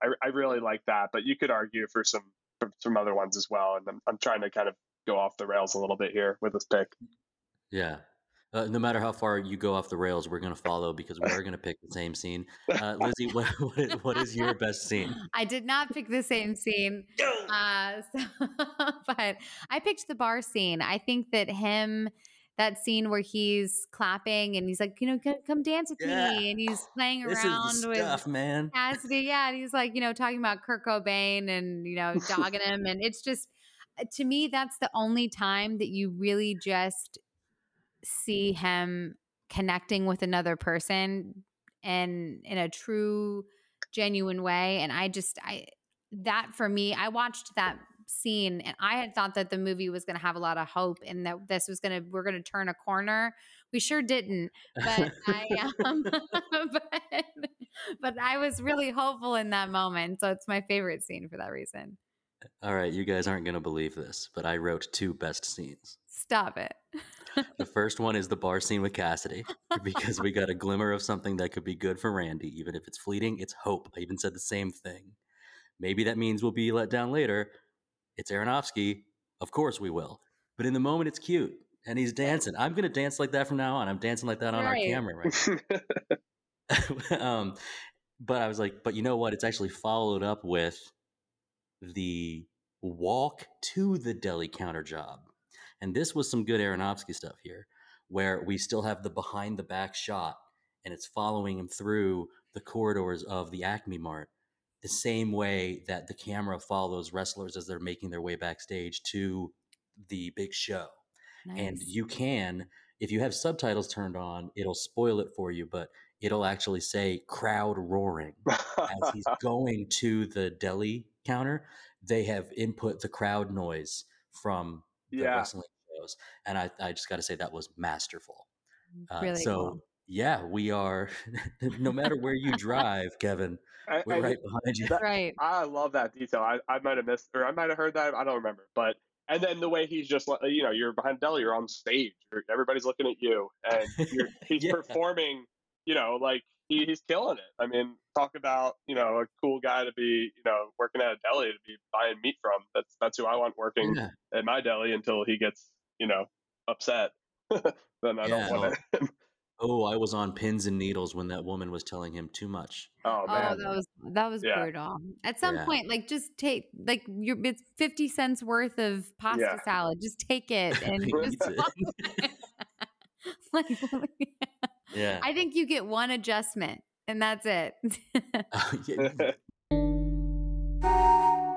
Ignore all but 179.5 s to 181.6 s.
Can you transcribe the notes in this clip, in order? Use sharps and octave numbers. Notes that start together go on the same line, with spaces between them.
F#1 D#3 D4
F#4 G4 A#5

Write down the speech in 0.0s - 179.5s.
I, I really like that, but you could argue for some for some other ones as well. And I'm I'm trying to kind of go off the rails a little bit here with this pick. Yeah. Uh, no matter how far you go off the rails, we're going to follow because we are going to pick the same scene. Uh, Lizzy, what, what, is, what is your best scene? I did not pick the same scene, uh, so, but I picked the bar scene. I think that him, that scene where he's clapping and he's like, you know, come, come dance with Yeah. me, and he's playing This around is with stuff, man. Cassidy, yeah, and he's like, you know, talking about Kurt Cobain and you know, dogging him, and it's just uh, to me that's the only time that you really just see him connecting with another person and in a true genuine way and i just i that for me i watched that scene and i had thought that the movie was going to have a lot of hope and that this was going to we're going to turn a corner we sure didn't but i um but, but i was really hopeful in that moment so it's my favorite scene for that reason All right, you guys aren't going to believe this, but I wrote two best scenes. stop it The first one is the bar scene with Cassidy because we got a glimmer of something that could be good for Randy, even if it's fleeting. It's hope. I even said the same thing. Maybe that means we'll be let down later. It's Aronofsky. Of course we will. But in the moment, it's cute. And he's dancing. I'm going to dance like that from now on. I'm dancing like that on Right. our camera right now. um, but I was like, but you know what? It's actually followed up with the walk to the deli counter job. And this was some good Aronofsky stuff here, where we still have the behind the back shot and it's following him through the corridors of the Acme Mart, the same way that the camera follows wrestlers as they're making their way backstage to the big show. And you can, if you have subtitles turned on, it'll spoil it for you, but it'll actually say crowd roaring as he's going to the deli counter, they have input the crowd noise from the Yeah. wrestling shows, and I, I just got to say that was masterful. Uh, really so cool. Yeah, we are. no matter where you drive, Kevin, I, we're I- right behind you. That- right I love that detail. I, I might have missed, or I might have heard that. I don't remember. But and then the way he's just, like, you know, you're behind Deli, you're on stage, you're, everybody's looking at you, and you're, he's Yeah. performing. You know, like he, he's killing it. I mean, talk about you know a cool guy to be, you know, working at a deli to be buying meat from. That's that's who I want working Yeah. at my deli until he gets, you know, upset. then I Yeah. don't want it. Oh, I was on pins and needles when that woman was telling him too much. oh Oh, man, that was that was Yeah. brutal. At some Yeah. point, like just take like your it's fifty cents worth of pasta Yeah. salad. Just take it and just it. like, Yeah. I think you get one adjustment and that's it. Yeah,